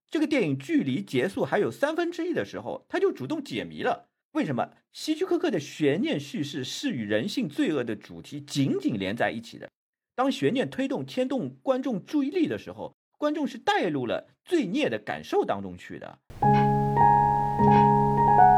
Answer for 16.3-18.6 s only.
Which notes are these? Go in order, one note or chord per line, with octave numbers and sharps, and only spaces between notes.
C#3 G#3 G#5
A#5
G#5
C#3 G#3 A#5
G#5
A#5
A#5
G#5
F#5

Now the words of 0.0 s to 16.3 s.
这个电影距离结束还有三分之一的时候，他就主动解谜了。为什么？希区柯克的悬念叙事是与人性罪恶的主题紧紧连在一起的。当悬念推动牵动观众注意力的时候，观众是带入了罪孽的感受当中去的。